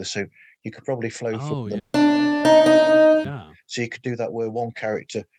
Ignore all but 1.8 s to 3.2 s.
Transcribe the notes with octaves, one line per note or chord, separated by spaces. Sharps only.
D4
D#4
D#4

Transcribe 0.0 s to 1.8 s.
So you could probably flow oh, from them.